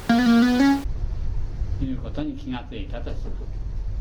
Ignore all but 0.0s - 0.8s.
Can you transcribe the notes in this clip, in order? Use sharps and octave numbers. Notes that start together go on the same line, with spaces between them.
A#3
B3
A#3
B3
C#4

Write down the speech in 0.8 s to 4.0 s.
ということに気がついたとする。